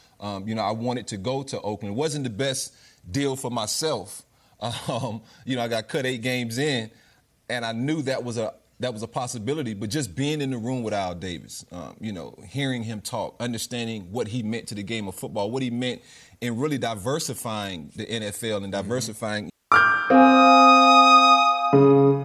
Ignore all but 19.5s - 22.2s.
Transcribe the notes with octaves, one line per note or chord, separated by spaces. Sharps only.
D6 F6 G6
C4 F5 G#5 D#6
C#3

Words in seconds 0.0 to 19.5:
um, you know, I wanted to go to Oakland it wasn't the best deal for myself. Um, you know, I got cut eight games in, and I knew that was a that was a possibility. But just being in the room with Al Davis, um, you know, hearing him talk, understanding what he meant to the game of football, what he meant in really diversifying the NFL and diversifying, mm-hmm.